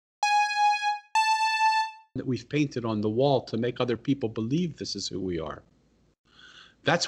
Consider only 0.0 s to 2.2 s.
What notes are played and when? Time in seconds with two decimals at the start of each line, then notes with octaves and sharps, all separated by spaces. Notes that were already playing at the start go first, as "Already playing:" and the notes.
0.23 G#5
1.15 A5